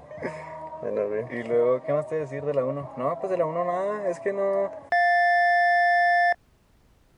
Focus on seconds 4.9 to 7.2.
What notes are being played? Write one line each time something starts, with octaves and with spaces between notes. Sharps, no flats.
F5 A6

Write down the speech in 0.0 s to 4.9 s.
Bueno, güey. Y luego, ¿qué más te voy a decir de la 1? No, pues de la 1 nada, es que no.